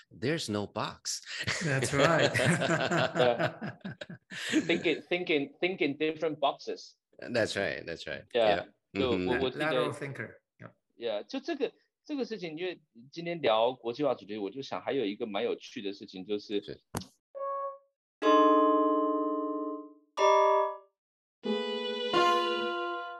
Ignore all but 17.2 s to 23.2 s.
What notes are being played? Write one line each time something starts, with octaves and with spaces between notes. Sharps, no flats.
C#5
D4 D#4 G#4 A4 D#5 C6
G4 D5 D#5 A#5 B5 D6
A3 A#3 G#4 B4
F4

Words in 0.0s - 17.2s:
“there's no box”。That's right. Thinking, thinking, thinking different boxes. That's right. That's right. Yeah. 就我我 lateral thinker. Yeah. 就这个。这个事情，因为今天聊国际化主题，我就想还有一个蛮有趣的事情，就是